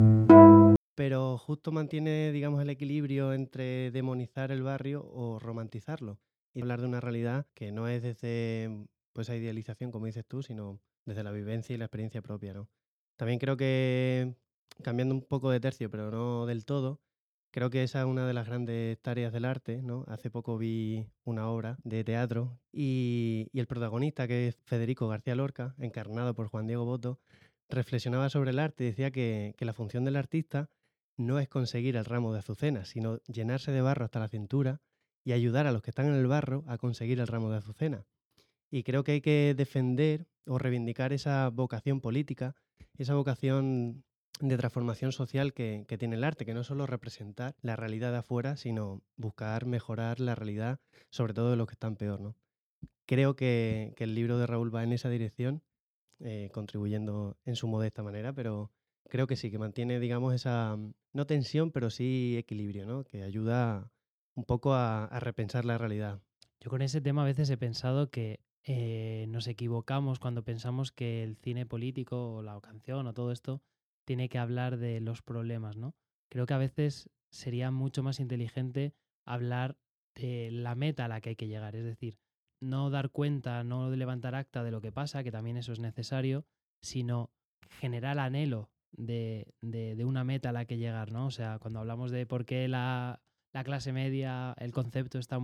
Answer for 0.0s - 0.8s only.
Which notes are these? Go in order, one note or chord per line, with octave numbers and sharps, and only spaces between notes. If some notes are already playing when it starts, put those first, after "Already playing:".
Already playing: A2
G#2 E4